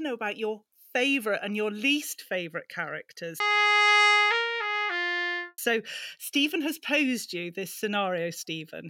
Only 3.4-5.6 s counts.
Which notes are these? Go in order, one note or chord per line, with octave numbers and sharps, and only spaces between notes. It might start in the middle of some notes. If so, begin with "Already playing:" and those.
Already playing: G#4
A#4
G#4
F4